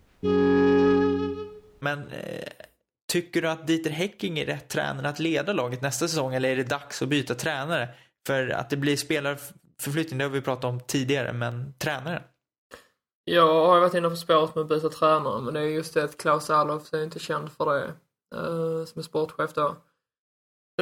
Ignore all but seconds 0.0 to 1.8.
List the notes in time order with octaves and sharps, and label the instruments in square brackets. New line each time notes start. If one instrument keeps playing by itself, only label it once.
[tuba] F#2 [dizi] G#4